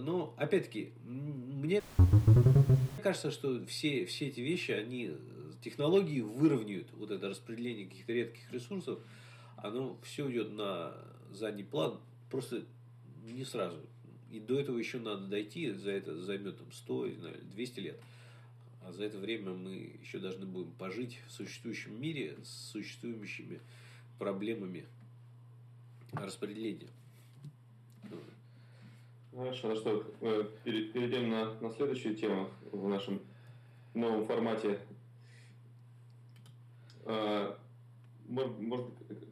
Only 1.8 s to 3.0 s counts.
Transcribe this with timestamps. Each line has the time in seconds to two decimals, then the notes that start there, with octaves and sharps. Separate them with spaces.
1.99 F#2
2.13 G#2
2.27 A2
2.36 B2
2.46 C3
2.55 C#3
2.69 C3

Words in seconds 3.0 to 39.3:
кажется, что все, все эти вещи, они, технологии выровняют вот это распределение каких-то редких ресурсов, оно все идет на задний план, просто не сразу. И до этого еще надо дойти, за это займет там 100, 200 лет. А за это время мы еще должны будем пожить в существующем мире с существующими проблемами распределения. Хорошо, ну что, э, перейдем на, на следующую тему в нашем новом формате. А, может,